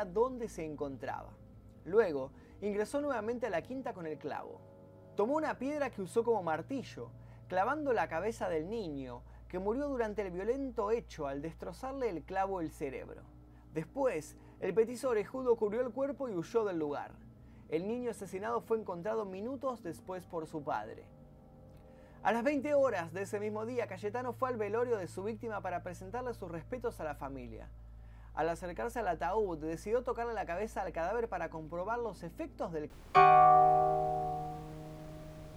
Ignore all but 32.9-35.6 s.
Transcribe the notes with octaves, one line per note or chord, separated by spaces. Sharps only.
D#3 G4 D#5 F#5 C#6 D6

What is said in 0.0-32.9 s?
dónde se encontraba. Luego, ingresó nuevamente a la quinta con el clavo. Tomó una piedra que usó como martillo, clavando la cabeza del niño, que murió durante el violento hecho al destrozarle el clavo el cerebro. Después, el petiso orejudo cubrió el cuerpo y huyó del lugar. El niño asesinado fue encontrado minutos después por su padre. A las 20 horas de ese mismo día, Cayetano fue al velorio de su víctima para presentarle sus respetos a la familia. Al acercarse al ataúd, decidió tocarle la cabeza al cadáver para comprobar los efectos del